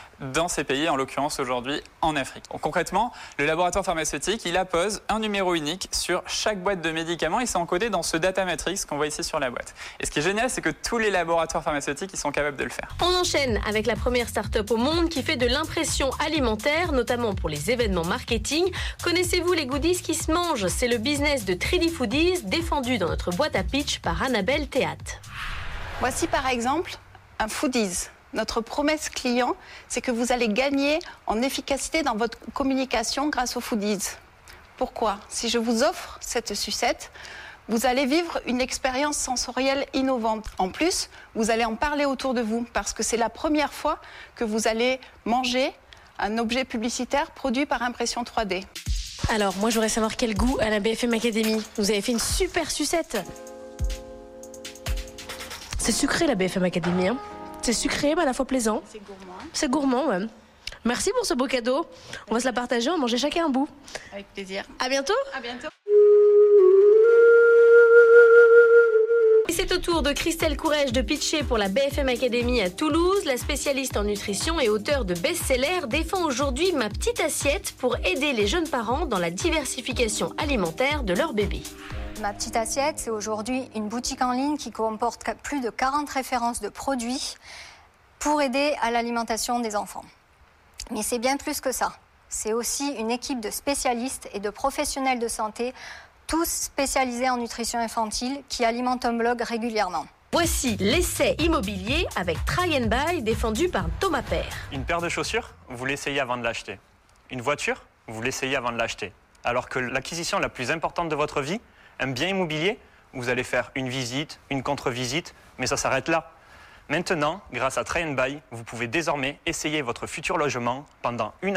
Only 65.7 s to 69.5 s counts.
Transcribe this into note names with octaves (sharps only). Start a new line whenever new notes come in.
G#4
F#4
G4
G#4
A4
A#4
A4
A#4
A4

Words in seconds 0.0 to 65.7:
dans ces pays, en l'occurrence aujourd'hui en Afrique. Donc, concrètement, le laboratoire pharmaceutique, il appose un numéro unique sur chaque boîte de médicaments et c'est encodé dans ce data matrix qu'on voit ici sur la boîte. Et ce qui est génial, c'est que tous les laboratoires pharmaceutiques, ils sont capables de le faire. On enchaîne avec la première start-up au monde qui fait de l'impression alimentaire, notamment pour les événements marketing. Connaissez-vous les goodies qui se mangent? C'est le business de 3D Foodies, défendu dans notre boîte à pitch par Annabelle Théâtre. Voici par exemple un Foodies. Notre promesse client, c'est que vous allez gagner en efficacité dans votre communication grâce aux Foodies. Pourquoi? Si je vous offre cette sucette, vous allez vivre une expérience sensorielle innovante. En plus, vous allez en parler autour de vous parce que c'est la première fois que vous allez manger un objet publicitaire produit par impression 3D. Alors, moi, je voudrais savoir quel goût à la BFM Academy. Vous avez fait une super sucette. C'est sucré, la BFM Academy. Hein? C'est sucré, mais à la fois plaisant. C'est gourmand, C'est gourmand, ouais. Merci pour ce beau cadeau. On va se la partager, on va manger chacun un bout. avec plaisir. À bientôt À bientôt.